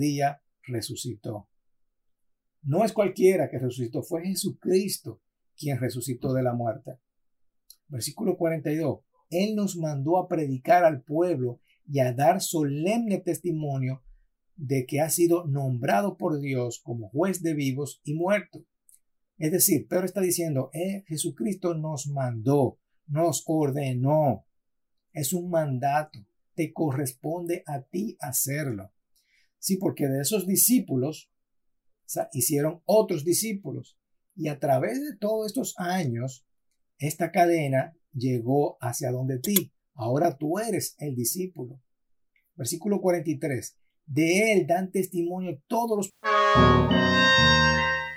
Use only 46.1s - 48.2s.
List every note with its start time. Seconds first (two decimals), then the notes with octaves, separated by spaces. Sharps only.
46.26 G#3 C#5
46.55 D#1 B2 F#3
46.89 F#2 B2 C5 A#5 F#7
47.38 D#2
47.74 A6 B6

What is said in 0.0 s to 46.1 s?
día resucitó. No es cualquiera que resucitó, fue Jesucristo quien resucitó de la muerte. Versículo 42. Él nos mandó a predicar al pueblo y a dar solemne testimonio de que ha sido nombrado por Dios como juez de vivos y muertos. Es decir, Pedro está diciendo, eh, Jesucristo nos mandó, nos ordenó. Es un mandato, te corresponde a ti hacerlo. Sí, porque de esos discípulos hicieron otros discípulos. Y a través de todos estos años, esta cadena llegó hacia donde ti. Ahora tú eres el discípulo. Versículo 43. De él dan testimonio todos los